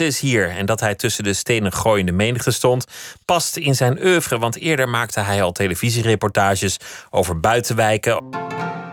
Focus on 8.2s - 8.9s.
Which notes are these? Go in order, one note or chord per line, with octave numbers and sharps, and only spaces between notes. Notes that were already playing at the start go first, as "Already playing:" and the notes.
Already playing: C3
A3 F4 A4
A4
F3 G4 A#4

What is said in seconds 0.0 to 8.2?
is hier en dat hij tussen de stenen gooiende menigte stond, past in zijn oeuvre. Want eerder maakte hij al televisiereportages over buitenwijken,